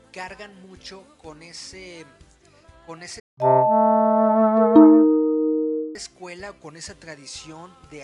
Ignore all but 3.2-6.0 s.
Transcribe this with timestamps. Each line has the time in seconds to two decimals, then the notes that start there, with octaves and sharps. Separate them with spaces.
3.40 C3 D#5 A5
3.65 A3
4.57 A#4
4.76 D#4